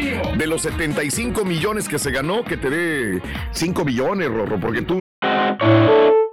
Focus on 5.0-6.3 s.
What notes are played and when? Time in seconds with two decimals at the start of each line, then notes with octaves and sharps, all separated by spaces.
5.24 G#3 C4 F#4
5.61 A2 D4 E4 C#5
5.88 A4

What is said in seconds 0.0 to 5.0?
De los 75 millones que se ganó, que te dé 5 millones, Rorro, porque tú